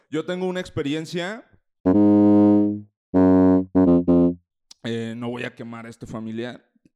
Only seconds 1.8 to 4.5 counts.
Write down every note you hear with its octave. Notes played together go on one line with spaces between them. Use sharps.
F#2
G#2
F#2
F#2
F2
F2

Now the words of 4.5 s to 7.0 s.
eh, no voy a quemar a este familiar,